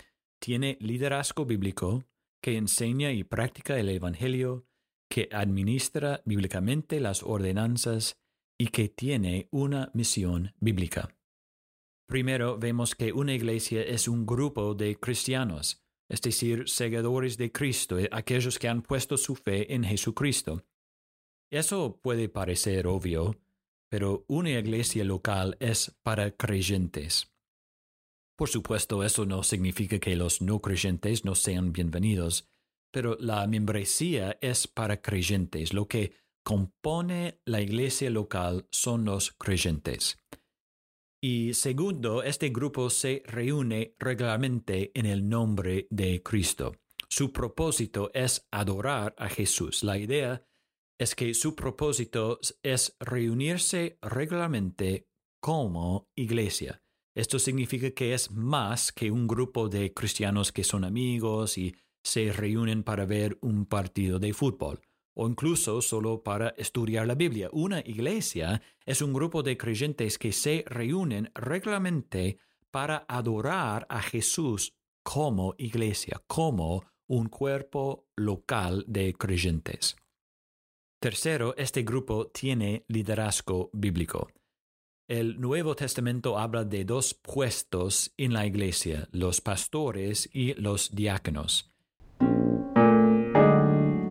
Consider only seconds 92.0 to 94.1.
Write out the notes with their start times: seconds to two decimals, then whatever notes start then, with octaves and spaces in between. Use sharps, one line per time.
92.20 A#1 C4 C#4
92.76 A#2 A3 A#3
93.35 A2 D3 F#3 G#3 D4 D#4 G#4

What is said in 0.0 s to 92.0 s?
tiene liderazgo bíblico, que enseña y practica el Evangelio, que administra bíblicamente las ordenanzas y que tiene una misión bíblica. Primero vemos que una iglesia es un grupo de cristianos, es decir, seguidores de Cristo, eh, aquellos que han puesto su fe en Jesucristo. Eso puede parecer obvio, pero una iglesia local es para creyentes. Por supuesto, eso no significa que los no creyentes no sean bienvenidos, pero la membresía es para creyentes. Lo que compone la iglesia local son los creyentes. Y segundo, este grupo se reúne regularmente en el nombre de Cristo. Su propósito es adorar a Jesús. La idea es que su propósito es reunirse regularmente como iglesia. Esto significa que es más que un grupo de cristianos que son amigos y se reúnen para ver un partido de fútbol o incluso solo para estudiar la Biblia. Una iglesia es un grupo de creyentes que se reúnen regularmente para adorar a Jesús como iglesia, como un cuerpo local de creyentes. Tercero, este grupo tiene liderazgo bíblico. El Nuevo Testamento habla de dos puestos en la iglesia, los pastores y los diáconos.